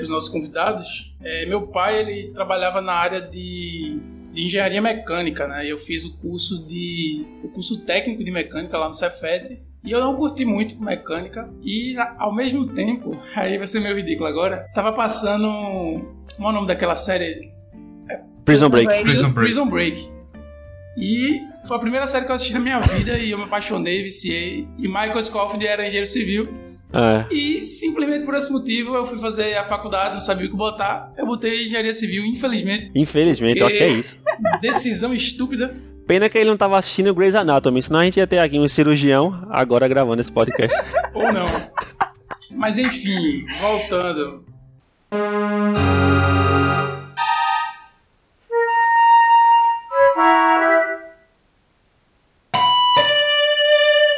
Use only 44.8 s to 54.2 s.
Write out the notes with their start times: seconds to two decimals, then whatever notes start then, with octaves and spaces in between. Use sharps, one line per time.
45.12 G#3
45.74 F#2 C#3 G4 D#6 F6
47.17 G5 A5 A#5 D#6
48.50 A#4
48.66 A#5
49.91 C#5 B5 E6
50.16 E4 F#5 A#5 C#6
50.58 G4 E5 F#6
52.55 B5
52.97 D5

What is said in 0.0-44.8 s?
os nossos convidados. É, meu pai ele trabalhava na área de, de engenharia mecânica, né? Eu fiz o curso de o curso técnico de mecânica lá no Cefet. E eu não curti muito mecânica. E ao mesmo tempo, aí vai ser meio ridículo agora, tava passando. Como é o nome daquela série? Prison Break. Break. Prison Break. Prison Break. E foi a primeira série que eu assisti na minha vida e eu me apaixonei, viciei. E Michael Scofield era engenheiro civil. É, E simplesmente por esse motivo eu fui fazer a faculdade, não sabia o que botar. Eu botei engenharia civil, infelizmente. infelizmente, que é isso. Decisão estúpida. Pena que ele não tava assistindo Grey's Anatomy, senão a gente ia ter aqui um cirurgião agora gravando esse podcast. Ou não. Mas enfim, voltando.